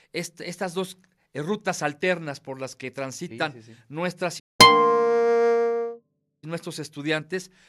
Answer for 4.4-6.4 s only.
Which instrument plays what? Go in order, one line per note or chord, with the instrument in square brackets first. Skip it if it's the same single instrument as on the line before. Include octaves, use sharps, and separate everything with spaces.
[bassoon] A#3 [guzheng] C6